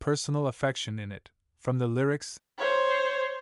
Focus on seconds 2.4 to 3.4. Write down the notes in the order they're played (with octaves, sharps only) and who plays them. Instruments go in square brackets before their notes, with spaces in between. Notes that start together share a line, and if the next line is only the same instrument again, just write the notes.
[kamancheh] C5 C#5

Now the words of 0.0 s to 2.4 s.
personal affection in it, from the lyrics